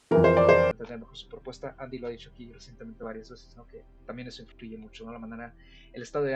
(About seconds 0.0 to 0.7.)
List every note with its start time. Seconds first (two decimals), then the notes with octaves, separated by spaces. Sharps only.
0.11 F2 E3 A#4
0.24 C5
0.37 D5
0.49 C5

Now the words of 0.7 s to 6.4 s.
entender mejor su propuesta. Andy lo ha dicho aquí recientemente varias veces, ¿no? Que también eso influye mucho, ¿no? La manera, el estado de